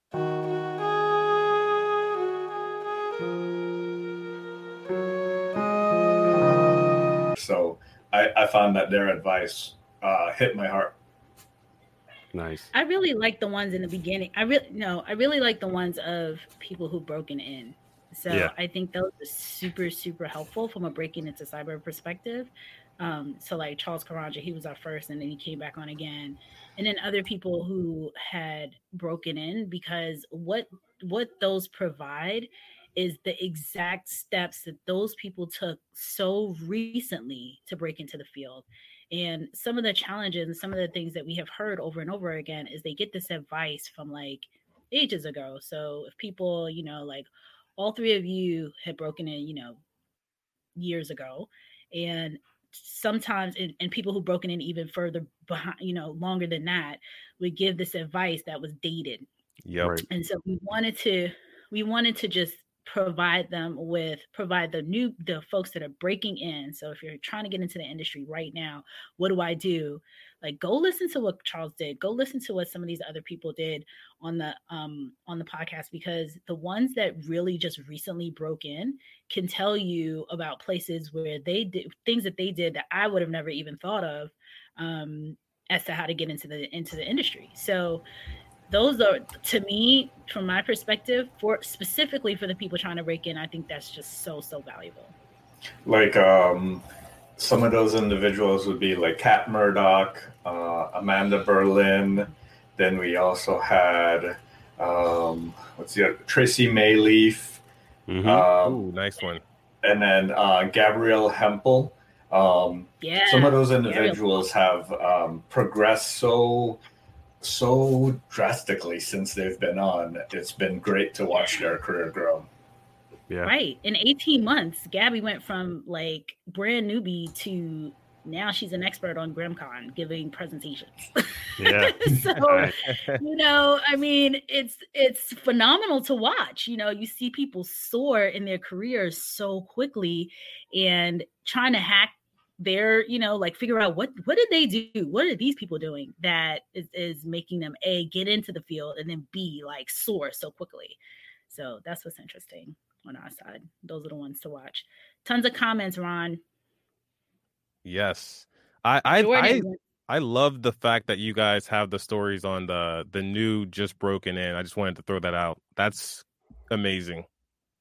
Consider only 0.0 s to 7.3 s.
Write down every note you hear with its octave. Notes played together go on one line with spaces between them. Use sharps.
D#3 F#4
F#4
G#4
F#4
G#4
G#4
F3 A#4
F#3 C#5
G#3 D#5
F3
F3
D#3
C#3
D#3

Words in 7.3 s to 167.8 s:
So I, I found that their advice uh, hit my heart. Nice. I really like the ones in the beginning. I really no, I really like the ones of people who've broken in so yeah. I think those are super, super helpful from a breaking into cyber perspective. Um, so like Charles Karanja, he was our first, and then he came back on again, and then other people who had broken in because what what those provide is the exact steps that those people took so recently to break into the field. And some of the challenges and some of the things that we have heard over and over again is they get this advice from like ages ago. So if people, you know, like, all three of you had broken in, you know, years ago. And sometimes and, and, people who broken in even further behind, you know, longer than that would give this advice that was dated. Yeah. Right. And so we wanted to we wanted to just provide them with provide the new the folks that are breaking in. So if you're trying to get into the industry right now what do i do? Like go listen to what charles did. Go listen to what some of these other people did on the um on the podcast because the ones that really just recently broke in can tell you about places where they did things that they did that i would have never even thought of um as to how to get into the into the industry. So those are to me, from my perspective, for specifically for the people trying to break in, I think that's just so so valuable. Like um, some of those individuals would be like Kat Murdoch, uh, Amanda Berlin. Then we also had um, what's the other? Tracy Maleeff. Mhm. Um, Ooh, nice one. and then uh, Gabrielle Hempel. Um, Yeah. some of those individuals have um, progressed so so drastically since they've been on. It's been great to watch their career grow. yeah. Right. In 18 months, Gabby went from like brand newbie to now she's an expert on GRIMMCon giving presentations. Yeah. so you know, I mean, it's it's phenomenal to watch. You know, you see people soar in their careers so quickly and trying to hack their, you know, like figure out what what did they do? What are these people doing that is, is making them a get into the field and then b like soar so quickly. So that's what's interesting on our side. Those are the ones to watch. Tons of comments, Ron. Yes. I I, I I love the fact that you guys have the stories on the the new just broken in. I just wanted to throw that out. That's amazing.